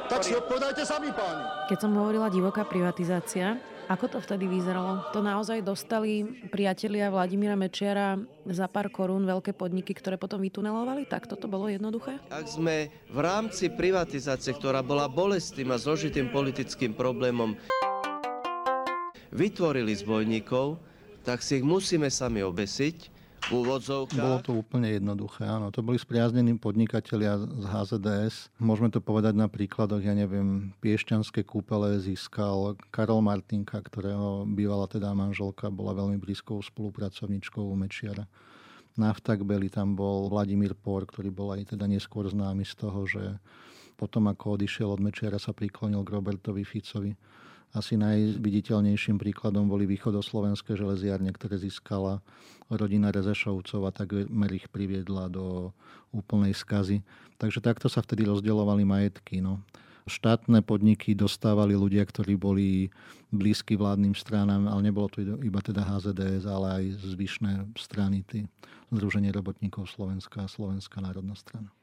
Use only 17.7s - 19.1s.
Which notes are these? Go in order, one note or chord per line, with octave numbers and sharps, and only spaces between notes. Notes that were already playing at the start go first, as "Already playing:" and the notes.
Already playing: C5
G3
D4
B3
F4
C4
F4